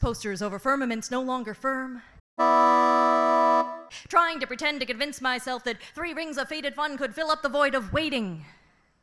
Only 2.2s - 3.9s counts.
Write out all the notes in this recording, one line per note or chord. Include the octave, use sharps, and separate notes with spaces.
B3 E4 D5 E5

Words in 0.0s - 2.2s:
posters over firmaments no longer firm,